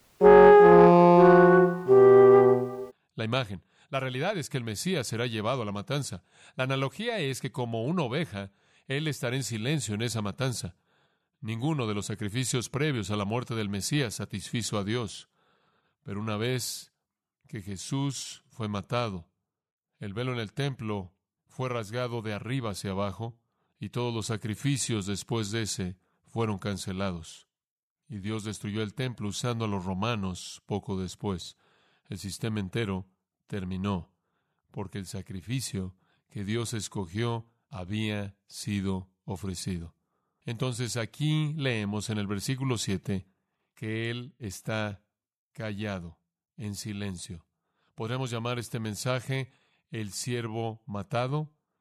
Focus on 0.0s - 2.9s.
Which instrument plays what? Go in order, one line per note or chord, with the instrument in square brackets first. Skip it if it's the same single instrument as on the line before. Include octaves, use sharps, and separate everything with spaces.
[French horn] F#3 [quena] G#4
[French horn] F3
[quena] F#4
[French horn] B2 [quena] G4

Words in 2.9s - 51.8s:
la imagen. La realidad es que el Mesías será llevado a la matanza. La analogía es que como una oveja, Él estará en silencio en esa matanza. Ninguno de los sacrificios previos a la muerte del Mesías satisfizo a Dios. Pero una vez que Jesús fue matado, el velo en el templo fue rasgado de arriba hacia abajo, y todos los sacrificios después de ese fueron cancelados. Y Dios destruyó el templo usando a los romanos poco después. El sistema entero terminó, porque el sacrificio que Dios escogió había sido ofrecido. Entonces aquí leemos en el versículo 7 que Él está callado, en silencio. Podríamos llamar este mensaje el siervo matado,